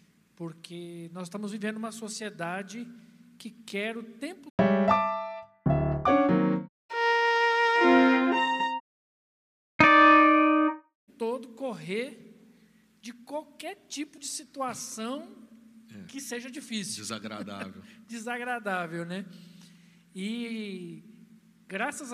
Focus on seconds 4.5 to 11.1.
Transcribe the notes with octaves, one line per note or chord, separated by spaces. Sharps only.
G3 G#3 C#5 E5
E5 A5 D6
D1 E5
C#4 D4 C#5 F#5 D6
D#3 F#3 A#3 C4
A#4
C4 F4
A#5
D#4 D5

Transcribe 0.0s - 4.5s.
Porque nós estamos vivendo uma sociedade que quer o tempo